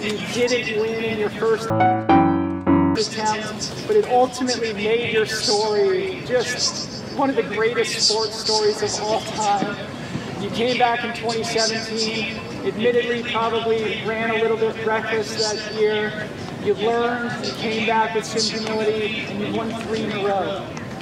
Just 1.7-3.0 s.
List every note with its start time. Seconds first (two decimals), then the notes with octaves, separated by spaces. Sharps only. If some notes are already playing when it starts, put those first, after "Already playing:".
Already playing: A2 E3
1.80 F#5
2.09 F#2 E3 G5
2.67 F#2 E3